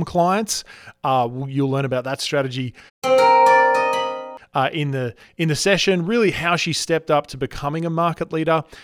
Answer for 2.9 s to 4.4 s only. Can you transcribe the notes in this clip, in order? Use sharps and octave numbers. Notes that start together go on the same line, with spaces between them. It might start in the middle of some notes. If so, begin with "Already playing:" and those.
C4
A#4
D5
D#5
B5